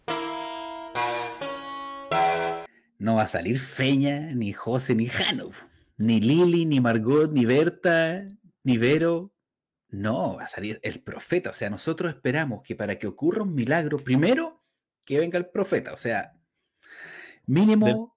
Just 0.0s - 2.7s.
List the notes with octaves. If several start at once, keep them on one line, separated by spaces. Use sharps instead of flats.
A#3 E4
A#2
C#4
E2 E5